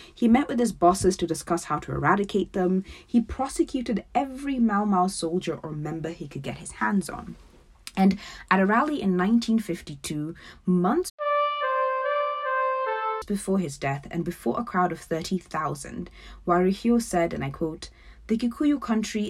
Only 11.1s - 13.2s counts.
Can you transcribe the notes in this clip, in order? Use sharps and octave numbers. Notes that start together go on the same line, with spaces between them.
D5
C5
D5
C5
A4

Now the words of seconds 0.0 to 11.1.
He met with his bosses to discuss how to eradicate them. He prosecuted every Mau Mau soldier or member he could get his hands on. And at a rally in 1952, months